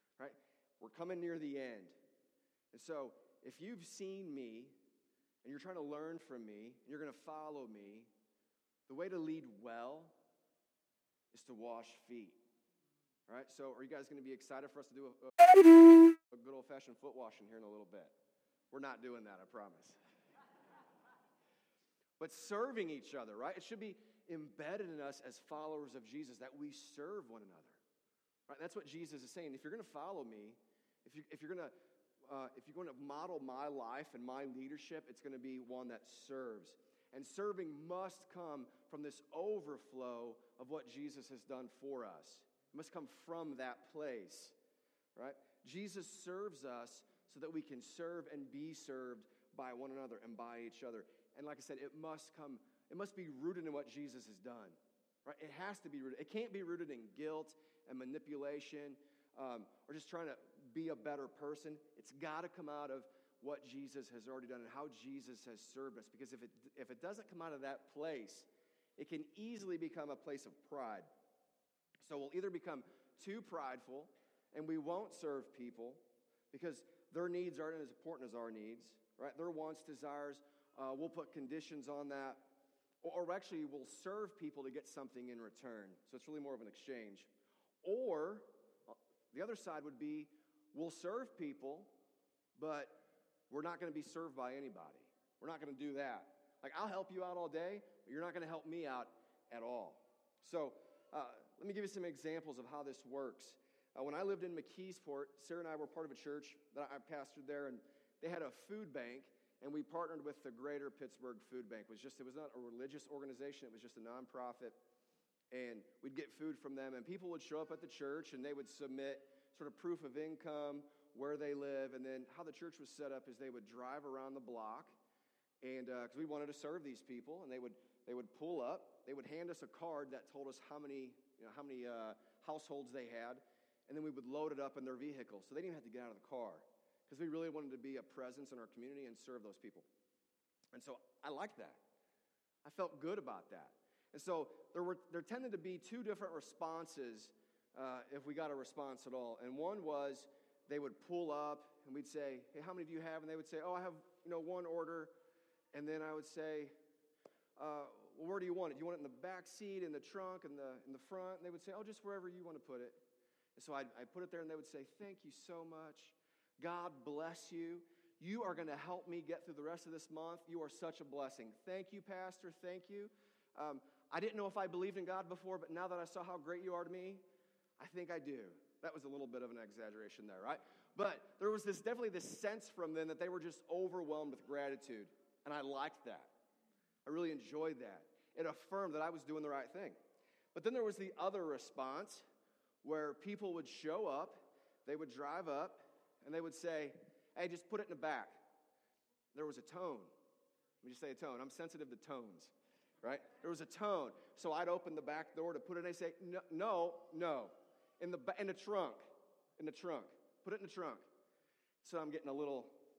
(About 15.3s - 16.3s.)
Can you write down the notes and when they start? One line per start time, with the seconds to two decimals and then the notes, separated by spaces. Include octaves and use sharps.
15.39 F5
15.47 F#5
15.55 G4
15.63 E4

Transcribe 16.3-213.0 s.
a good old fashioned foot washing here in a little bit? We're not doing that, I promise. but serving each other, right? It should be embedded in us as followers of Jesus that we serve one another. Right? That's what Jesus is saying. If you're going to follow me, if, you, if you're going to uh, if you're going to model my life and my leadership, it's going to be one that serves. And serving must come from this overflow of what Jesus has done for us. It must come from that place, right? Jesus serves us so that we can serve and be served by one another and by each other. And like I said, it must come, it must be rooted in what Jesus has done, right? It has to be rooted. It can't be rooted in guilt and manipulation um, or just trying to be a better person. It's got to come out of what Jesus has already done and how Jesus has served us. Because if it, if it doesn't come out of that place, it can easily become a place of pride. So we'll either become too prideful and we won't serve people because their needs aren't as important as our needs, right? Their wants, desires, uh, we'll put conditions on that. Or, or actually, we'll serve people to get something in return. So it's really more of an exchange. Or the other side would be we'll serve people, but we're not going to be served by anybody. We're not going to do that. Like, I'll help you out all day, but you're not going to help me out at all. So, uh, let me give you some examples of how this works. Uh, when I lived in McKeesport, Sarah and I were part of a church that I pastored there, and they had a food bank, and we partnered with the Greater Pittsburgh Food Bank. It was just it was not a religious organization; it was just a nonprofit, and we'd get food from them, and people would show up at the church, and they would submit sort of proof of income, where they live, and then how the church was set up is they would drive around the block, and because uh, we wanted to serve these people, and they would they would pull up, they would hand us a card that told us how many you know how many uh, households they had and then we would load it up in their vehicle. So they didn't have to get out of the car because we really wanted to be a presence in our community and serve those people. And so I liked that. I felt good about that. And so there, were, there tended to be two different responses uh, if we got a response at all. And one was they would pull up and we'd say, Hey, how many do you have? And they would say, Oh, I have you know one order. And then I would say, uh, where do you want it? Do you want it in the back seat, in the trunk, in the, in the front? And they would say, Oh, just wherever you want to put it. And so I'd, I'd put it there and they would say, Thank you so much. God bless you. You are going to help me get through the rest of this month. You are such a blessing. Thank you, Pastor. Thank you. Um, I didn't know if I believed in God before, but now that I saw how great you are to me, I think I do. That was a little bit of an exaggeration there, right? But there was this definitely this sense from them that they were just overwhelmed with gratitude. And I liked that. I really enjoyed that. It affirmed that I was doing the right thing. But then there was the other response where people would show up, they would drive up, and they would say, Hey, just put it in the back. There was a tone. Let me just say a tone. I'm sensitive to tones, right? There was a tone. So I'd open the back door to put it, and they say, No, no, no. In the, in the trunk. In the trunk. Put it in the trunk. So I'm getting a little